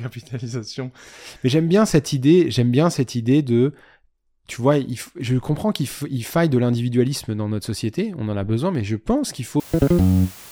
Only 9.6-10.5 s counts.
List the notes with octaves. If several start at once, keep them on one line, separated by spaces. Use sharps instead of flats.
E3
C#3
F3
F#2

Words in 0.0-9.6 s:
capitalisation. Mais j'aime bien cette idée, j'aime bien cette idée de, tu vois, il je comprends qu'il faille de l'individualisme dans notre société, on en a besoin, mais je pense qu'il faut